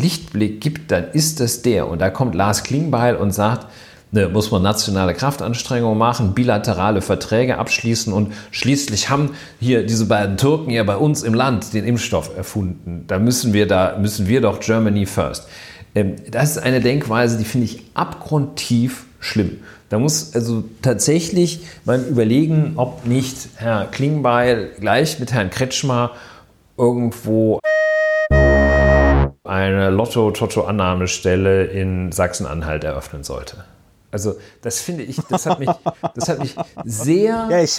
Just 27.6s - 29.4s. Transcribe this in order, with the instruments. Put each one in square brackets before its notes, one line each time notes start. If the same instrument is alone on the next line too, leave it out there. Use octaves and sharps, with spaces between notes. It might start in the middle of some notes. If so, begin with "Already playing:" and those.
[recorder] D#5
[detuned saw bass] C#2 [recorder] D#5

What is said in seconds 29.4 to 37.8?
eine Lotto-Totto-Annahmestelle in Sachsen-Anhalt eröffnen sollte. Also das finde ich, das hat mich, das hat mich sehr. Ja, ich